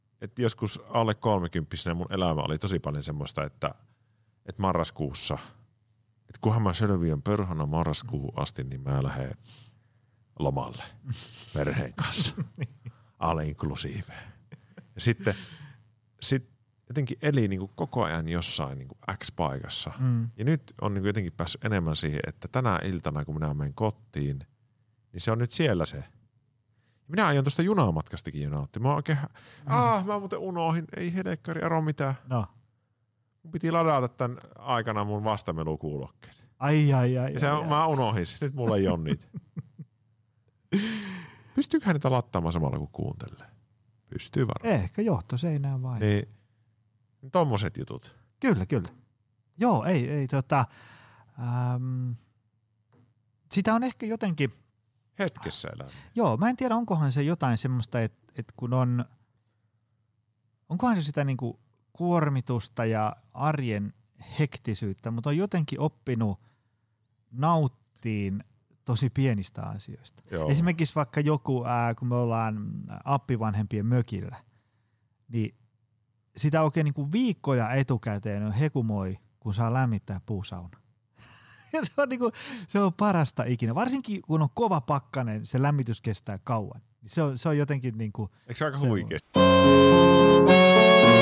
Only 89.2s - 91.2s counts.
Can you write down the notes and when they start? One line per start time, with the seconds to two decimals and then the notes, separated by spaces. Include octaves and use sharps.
89.35 F#2 C5
89.64 C#3
89.91 F3
90.19 G#3
90.47 F#3 C#5
90.76 A3
91.03 A#2